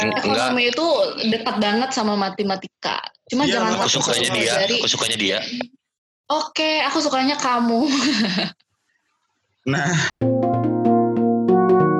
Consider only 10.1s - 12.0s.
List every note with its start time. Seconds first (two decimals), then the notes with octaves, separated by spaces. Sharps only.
10.21 A#2 C4
10.43 F4
10.54 A#2
10.64 D#4
10.85 A#3 F4
11.17 A#3
11.48 F#3 F#4
11.69 F#4
11.80 D#3